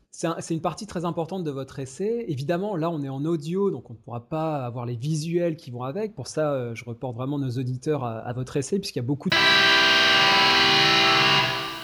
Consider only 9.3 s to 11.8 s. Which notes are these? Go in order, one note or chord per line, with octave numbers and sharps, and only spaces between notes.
E4 G4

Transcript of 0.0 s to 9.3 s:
C'est une partie très importante de votre essai. Évidemment, là, on est en audio, donc on ne pourra pas avoir les visuels qui vont avec. Pour ça, euh, je reporte vraiment nos auditeurs à, votre essai, puisqu'il y a beaucoup